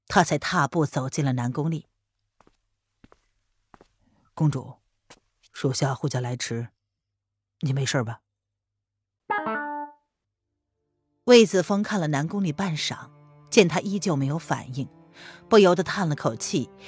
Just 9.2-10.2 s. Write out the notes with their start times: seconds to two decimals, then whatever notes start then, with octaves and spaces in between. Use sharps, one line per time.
9.30 G#4
9.38 D#4
9.46 A3
9.55 D4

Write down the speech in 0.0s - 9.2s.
他才踏步走进了南宫里。公主，属下护驾来迟，你没事吧？